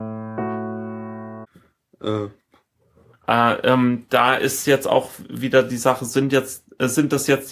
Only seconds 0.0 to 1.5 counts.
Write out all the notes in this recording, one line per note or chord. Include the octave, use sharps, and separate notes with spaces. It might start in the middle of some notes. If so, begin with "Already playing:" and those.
Already playing: A2
A2 F#4